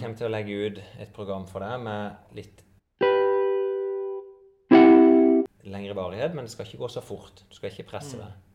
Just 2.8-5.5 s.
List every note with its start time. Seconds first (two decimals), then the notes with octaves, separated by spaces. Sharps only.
3.01 G4 B4
4.71 C4 E4 G4 C#5 E5 F#5